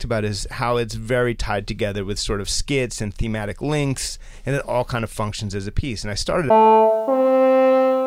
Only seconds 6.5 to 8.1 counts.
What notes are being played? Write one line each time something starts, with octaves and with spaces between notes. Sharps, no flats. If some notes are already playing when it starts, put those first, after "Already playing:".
Already playing: A3
C4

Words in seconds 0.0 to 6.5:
about is how it's very tied together with sort of skits and thematic links, and it all kind of functions as a piece. And I started